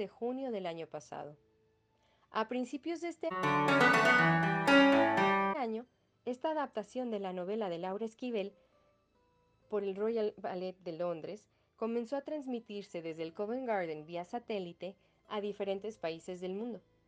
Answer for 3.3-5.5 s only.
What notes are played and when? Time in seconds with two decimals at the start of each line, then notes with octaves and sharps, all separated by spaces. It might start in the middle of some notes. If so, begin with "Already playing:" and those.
Already playing: F#3
3.43 D3
3.68 F#2 C#4
3.81 B3
3.93 F#2 A3
4.05 B3
4.18 E3
4.43 G3
4.67 G3 C#4
4.92 A2
5.17 G3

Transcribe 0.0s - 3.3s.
de junio del año pasado. A principios de este